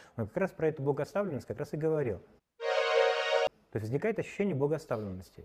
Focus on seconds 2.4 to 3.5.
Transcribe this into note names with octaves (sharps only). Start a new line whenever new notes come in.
A#4 C5 C#5 D#5 F#5
A#4 C#5 D#5 F#5 A#5